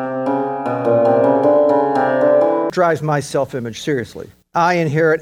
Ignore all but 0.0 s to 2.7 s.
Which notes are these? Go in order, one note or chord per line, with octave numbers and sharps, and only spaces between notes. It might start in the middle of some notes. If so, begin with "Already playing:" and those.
Already playing: C3
C#3
B2
A#2
C3
C#3
D3
C#3
C3
D3
E3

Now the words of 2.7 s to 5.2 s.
drives my self image, seriously. I inherit